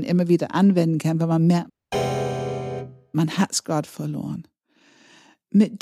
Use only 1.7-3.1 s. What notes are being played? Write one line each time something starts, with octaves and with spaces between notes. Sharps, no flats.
E2 G2 C3 G3 G#3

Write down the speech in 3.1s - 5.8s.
man hat es gerade verloren. Mit